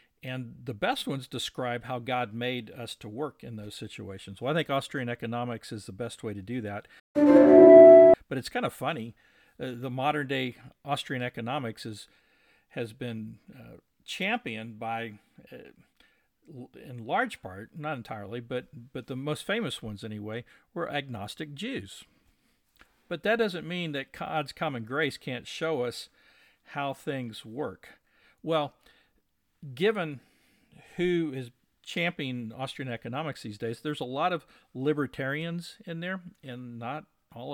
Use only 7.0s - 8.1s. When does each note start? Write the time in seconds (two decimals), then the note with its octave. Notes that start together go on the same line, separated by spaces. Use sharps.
7.16 D4 D5
7.26 C5
7.29 E4
7.37 D5
7.44 F#4 E5
7.58 E4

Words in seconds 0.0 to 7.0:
And the best ones describe how God made us to work in those situations. Well, I think Austrian economics is the best way to do that.